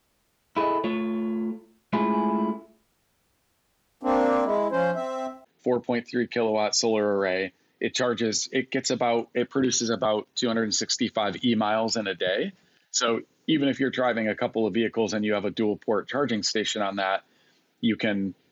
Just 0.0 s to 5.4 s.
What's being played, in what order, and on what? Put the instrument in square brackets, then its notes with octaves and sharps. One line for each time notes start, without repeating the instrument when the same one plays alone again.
[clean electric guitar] E4 G#4 A4 B4 D#5
A3 F4 C#5
G#3 A3 C#4 E4 F4 G#4
[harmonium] A#3 C4 D4
G#3 E4
F3 C#4 C5
C4 E5